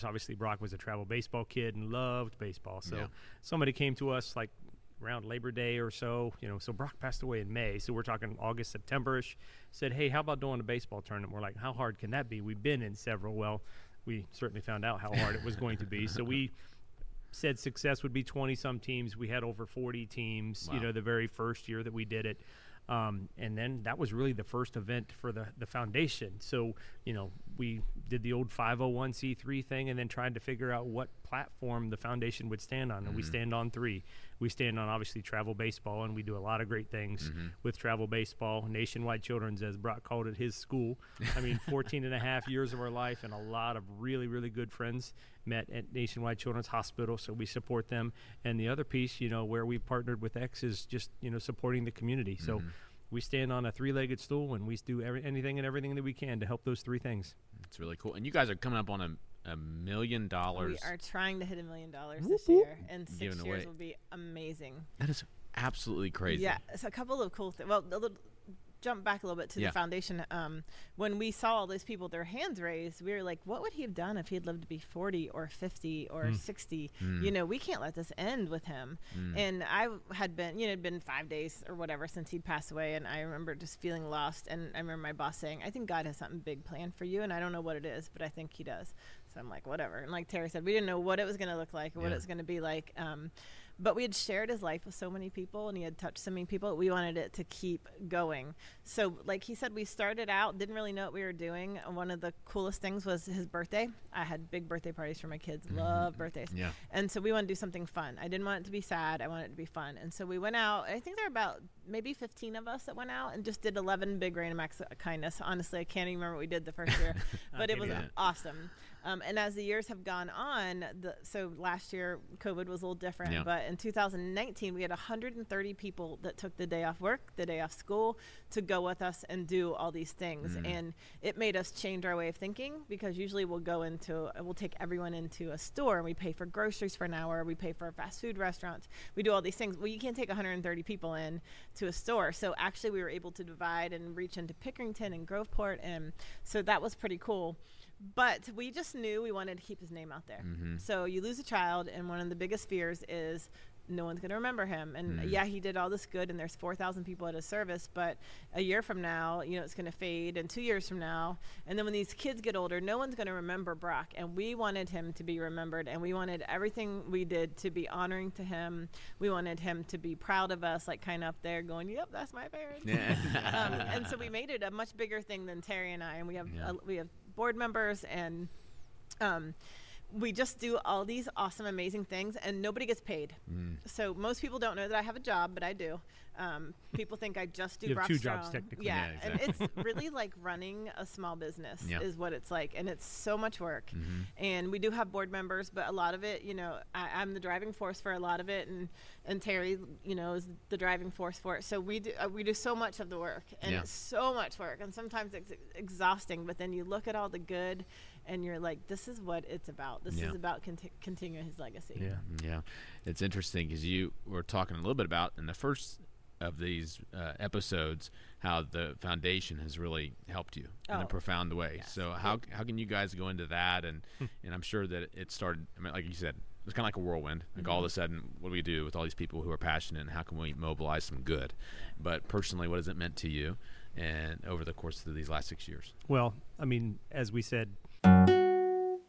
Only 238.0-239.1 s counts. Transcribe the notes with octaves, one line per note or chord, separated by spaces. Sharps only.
F#2
F#4